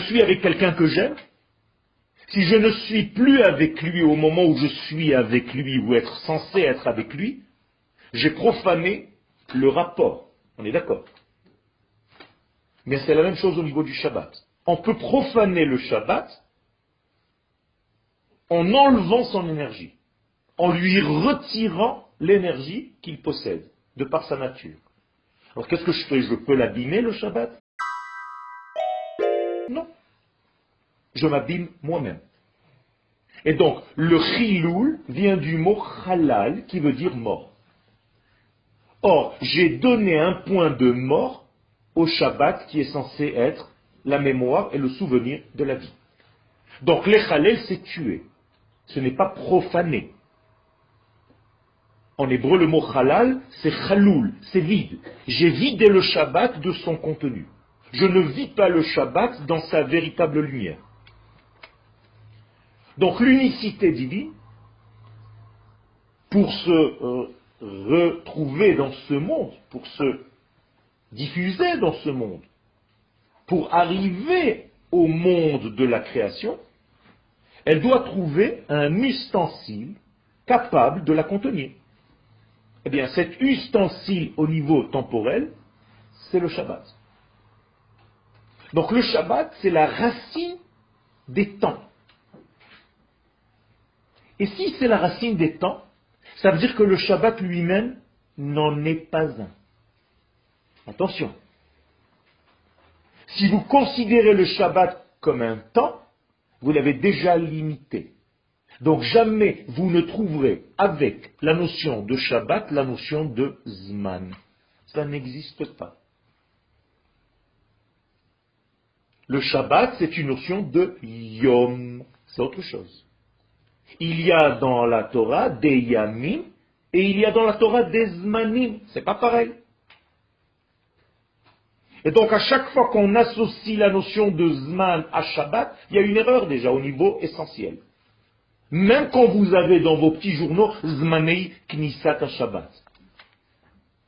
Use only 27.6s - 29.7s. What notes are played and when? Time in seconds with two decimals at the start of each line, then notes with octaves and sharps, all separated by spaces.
27.79 B5 C#6 D#6 E6 G6 B6
28.76 D#5 E5 F#5
29.19 F4 G#4 A#4 C5 D5 F5